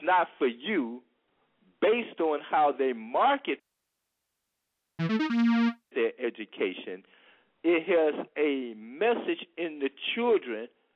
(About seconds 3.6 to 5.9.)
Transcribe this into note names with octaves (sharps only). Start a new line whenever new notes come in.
E3
A3
D#4
A#3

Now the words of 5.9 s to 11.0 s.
their education, it has a message in the children